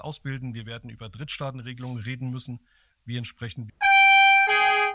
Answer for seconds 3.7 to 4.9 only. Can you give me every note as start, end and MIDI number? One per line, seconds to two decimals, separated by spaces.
3.82 4.43 79
4.48 4.90 68
4.48 4.90 79